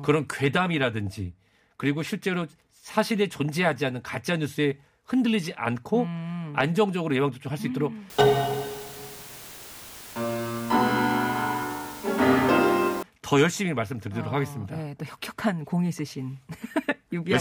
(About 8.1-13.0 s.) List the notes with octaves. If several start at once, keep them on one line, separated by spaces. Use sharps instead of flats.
C#3 F#5 A#5
A#2
D2 G#2 B2 B3 B5
G3 A3 C#4
G1 D#2 C3 A#3 D#5 B6
G3 C4 D#4 F4 C5